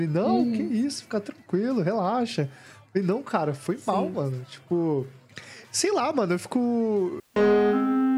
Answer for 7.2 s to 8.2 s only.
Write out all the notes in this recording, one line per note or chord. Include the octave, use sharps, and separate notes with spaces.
G#3 B3
C4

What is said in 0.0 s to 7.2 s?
Ele, não, Uhum. que isso, fica tranquilo, relaxa. Não, cara, foi mal, Sim. mano. Tipo. Sei lá, mano, eu fico.